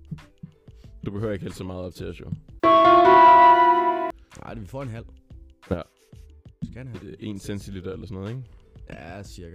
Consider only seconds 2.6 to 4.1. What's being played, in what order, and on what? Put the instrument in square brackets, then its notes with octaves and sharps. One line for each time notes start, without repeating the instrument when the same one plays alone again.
[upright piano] E4 [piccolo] C#6
[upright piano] F4
[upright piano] F#4 [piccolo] B5
[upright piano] F4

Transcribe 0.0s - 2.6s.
Du behøver ikke helt så meget op til os, jo.